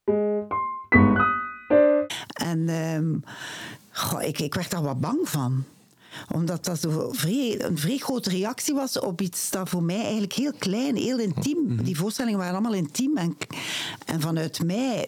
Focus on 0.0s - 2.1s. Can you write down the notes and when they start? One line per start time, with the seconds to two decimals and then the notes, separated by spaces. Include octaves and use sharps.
0.08 G#3
0.51 C6
0.92 G1 G#2 B3 C#6 B6
1.16 D#6 F#6
1.70 D4 C5 D5